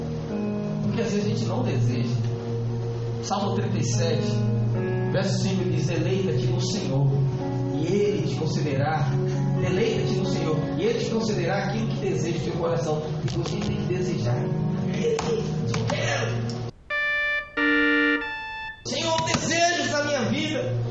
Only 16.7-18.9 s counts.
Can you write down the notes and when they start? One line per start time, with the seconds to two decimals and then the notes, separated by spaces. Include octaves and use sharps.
16.90 D5
17.57 D4 A#4
18.21 A5